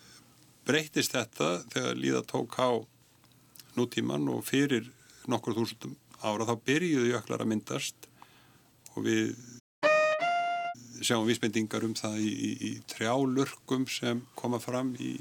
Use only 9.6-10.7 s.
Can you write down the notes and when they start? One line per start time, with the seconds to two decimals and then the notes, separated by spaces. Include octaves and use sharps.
9.83 D#5
10.21 F5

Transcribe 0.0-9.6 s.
breytist þetta þegar líða tók á nútíman og fyrir nokkur þúsundum ára þá byrjuðu jöklar að myndast og við